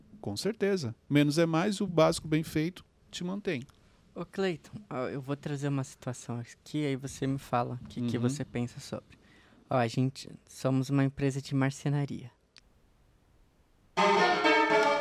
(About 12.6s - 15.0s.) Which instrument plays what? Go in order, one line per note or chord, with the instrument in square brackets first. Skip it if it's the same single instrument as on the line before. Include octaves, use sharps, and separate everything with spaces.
[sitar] F3 G3
G#3 A#3 F4
G#2
D4 D#4 A4
G#3 C#4
C#4